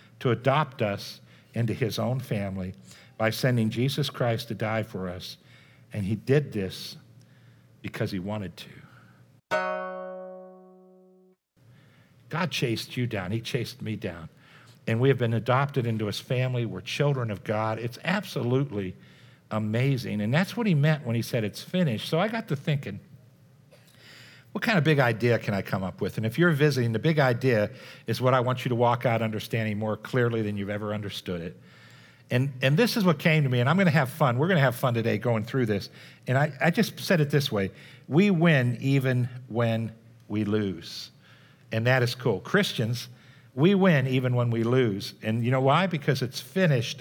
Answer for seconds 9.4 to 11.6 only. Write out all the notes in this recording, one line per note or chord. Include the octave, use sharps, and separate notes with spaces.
F#3 C#5 D#5